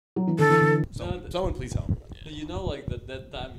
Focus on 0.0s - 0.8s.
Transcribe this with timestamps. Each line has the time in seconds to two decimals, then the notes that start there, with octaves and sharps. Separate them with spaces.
0.16 F#3
0.27 E3
0.39 D3 A4
0.50 E3
0.61 D3